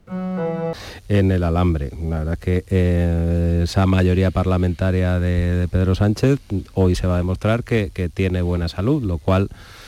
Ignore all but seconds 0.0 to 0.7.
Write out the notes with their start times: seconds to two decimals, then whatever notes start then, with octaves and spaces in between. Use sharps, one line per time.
0.08 F#3
0.37 E3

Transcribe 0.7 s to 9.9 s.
en el alambre. La verdad es que eh, esa mayoría parlamentaria de, Pedro Sánchez hoy se va a demostrar que tiene buena salud, lo cual